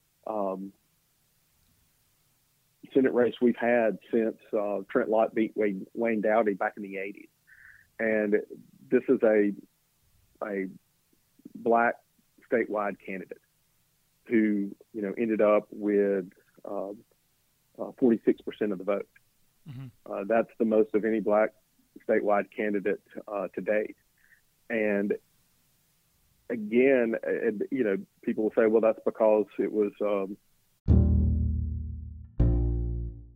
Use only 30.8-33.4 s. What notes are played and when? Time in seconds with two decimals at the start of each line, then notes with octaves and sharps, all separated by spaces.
30.88 A1 D#2 A#2 G3
32.40 A#1